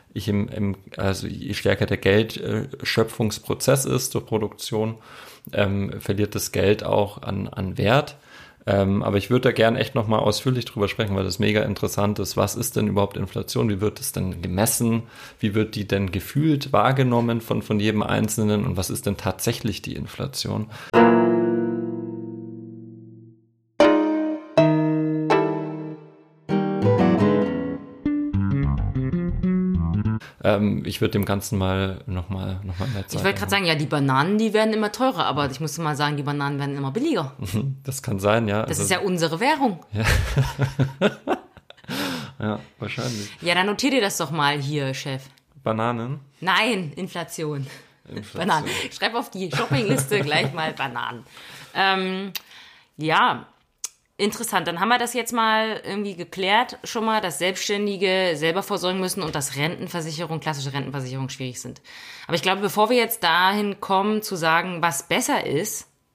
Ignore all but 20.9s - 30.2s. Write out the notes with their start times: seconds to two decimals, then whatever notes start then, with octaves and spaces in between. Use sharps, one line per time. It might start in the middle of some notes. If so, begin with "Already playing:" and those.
20.94 A#2 E3 F#3 A#3
23.80 G#3 D#4 F4 D5
24.57 D#3 E5
25.30 G3 E4 A4
26.49 D#3 G3 A#3
26.82 A2 B4
26.98 E2 F#3 G#3 E4 D5 F#5
27.17 D3 G#3 D#4 B4 E5
27.42 E2 C#4
28.06 D4
28.34 G2
28.51 C#3
28.63 C#2
28.78 G1
28.95 C3
29.13 F3
29.28 D#1
29.43 F#3
29.74 E2
29.94 G#2
30.05 A2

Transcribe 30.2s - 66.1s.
Ähm, ich würde dem Ganzen mal nochmal noch mal mehr zeigen. Ich wollte gerade sagen, ja, die Bananen, die werden immer teurer, aber ich muss mal sagen, die Bananen werden immer billiger. Das kann sein, ja. Das also, ist ja unsere Währung. Ja. ja, wahrscheinlich. Ja, dann notiert ihr das doch mal hier, Chef. Bananen? Nein, Inflation. Inflation. Bananen. Schreib auf die Shoppingliste gleich mal Bananen. Ähm, ja, interessant. Dann haben wir das jetzt mal irgendwie geklärt, schon mal, dass Selbstständige selber vorsorgen müssen und dass Rentenversicherung, klassische Rentenversicherung schwierig sind. Aber ich glaube, bevor wir jetzt dahin kommen zu sagen, was besser ist,